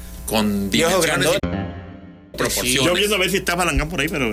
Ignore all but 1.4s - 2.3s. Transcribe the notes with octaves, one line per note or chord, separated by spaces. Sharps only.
F2
G2